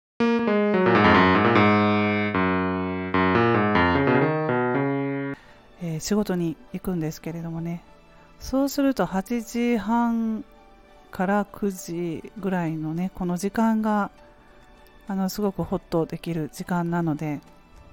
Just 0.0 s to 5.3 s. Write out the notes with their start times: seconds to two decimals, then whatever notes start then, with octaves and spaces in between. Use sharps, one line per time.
0.20 A#3
0.39 A#3
0.47 G#3
0.74 F#3
0.86 A#2
0.95 G#2
1.04 F2
1.14 F#2
1.35 G#2
1.44 A#2
1.55 G#2
2.34 F#2
3.14 F#2
3.35 A#2
3.54 G#2
3.75 F2
3.95 C#3
4.07 B2
4.15 C#3
4.21 D#3
4.49 B2
4.75 C#3